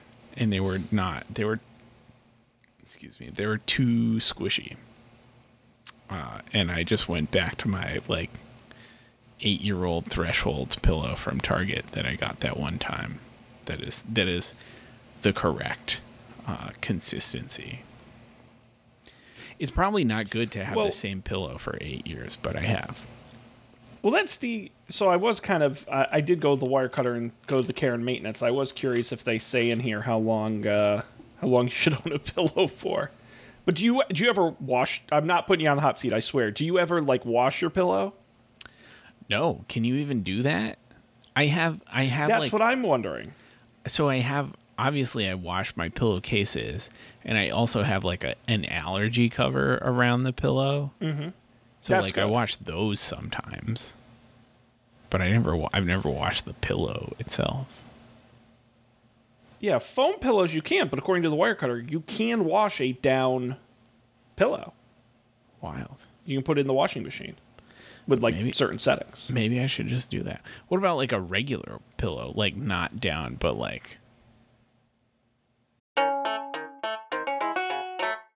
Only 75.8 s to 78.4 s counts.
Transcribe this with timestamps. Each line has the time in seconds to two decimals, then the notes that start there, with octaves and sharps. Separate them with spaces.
75.97 D#3 C#4
76.25 A3
76.54 D#3
76.83 A3
77.12 D#3 C4
77.27 C#4
77.41 G#3 E4
77.56 F#4
77.70 C#3
77.99 F#3 A3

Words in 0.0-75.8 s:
And they were not they were excuse me, they were too squishy. Uh, and I just went back to my like eight year old threshold pillow from Target that I got that one time. That is that is the correct uh, consistency. It's probably not good to have Well- the same pillow for eight years, but I have. Well, that's the. So I was kind of. I, I did go to the wire cutter and go to the care and maintenance. I was curious if they say in here how long uh, how long you should own a pillow for. But do you do you ever wash? I'm not putting you on the hot seat. I swear. Do you ever like wash your pillow? No, can you even do that? I have. I have That's like. what I'm wondering. so I have. Obviously, I wash my pillowcases, and I also have like a an allergy cover around the pillow. Mm-hmm. So That's like I wash those sometimes, but I never. wa- I've never washed the pillow itself. Yeah, foam pillows you can't. but according to the wire cutter, you can wash a down pillow. Wild. You can put it in the washing machine with like Maybe- certain settings. Maybe I should just do that. What about like a regular pillow, like not down, but like